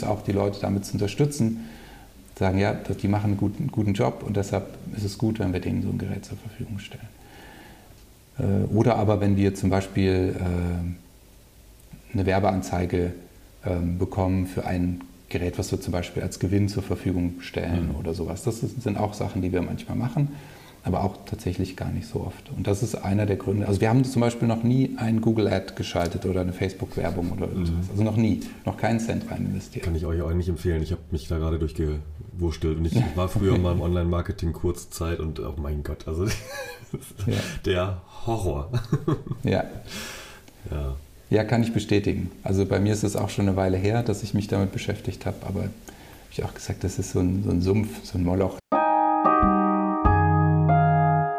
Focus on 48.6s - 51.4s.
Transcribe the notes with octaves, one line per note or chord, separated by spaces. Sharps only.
D#4 G5 G#5
F#4 G4 D#5
G3
F#2 D#3 G#4
F5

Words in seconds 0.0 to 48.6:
auch, die Leute damit zu unterstützen, sagen, ja, die machen einen guten, guten Job und deshalb ist es gut, wenn wir denen so ein Gerät zur Verfügung stellen. Äh, oder aber wenn wir zum Beispiel äh, eine Werbeanzeige ähm, bekommen für ein Gerät, was wir zum Beispiel als Gewinn zur Verfügung stellen mhm. oder sowas. Das sind auch Sachen, die wir manchmal machen aber auch tatsächlich gar nicht so oft. Und das ist einer der Gründe. Also wir haben zum Beispiel noch nie ein Google Ad geschaltet oder eine Facebook-Werbung oder irgendwas. Mhm. Also noch nie, noch keinen Cent rein investiert. Kann ich euch auch nicht empfehlen. Ich habe mich da gerade durchgewurstelt und ich war früher mal im Online-Marketing kurzzeit und oh mein Gott, also ja. der Horror. ja. ja. Ja, kann ich bestätigen. Also bei mir ist es auch schon eine Weile her, dass ich mich damit beschäftigt habe, aber ich auch gesagt, das ist so ein, so ein, Sumpf, so ein Moloch,